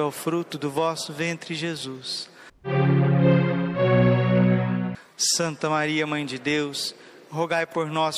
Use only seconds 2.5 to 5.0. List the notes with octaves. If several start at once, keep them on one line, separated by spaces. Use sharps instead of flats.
C#3 F3 G4
C5
B2 F#3 C#5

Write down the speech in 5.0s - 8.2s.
Santa Maria, Mãe de Deus, rogai por nós,